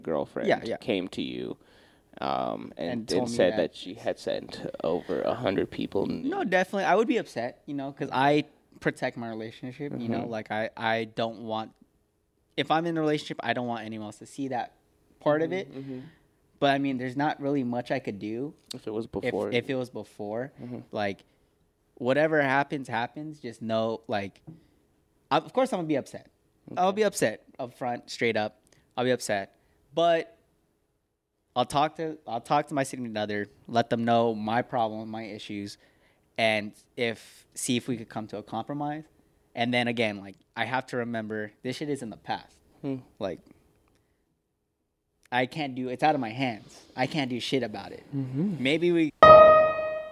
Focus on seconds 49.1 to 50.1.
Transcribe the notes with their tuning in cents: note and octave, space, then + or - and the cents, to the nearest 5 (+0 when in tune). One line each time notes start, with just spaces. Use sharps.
D#5 +5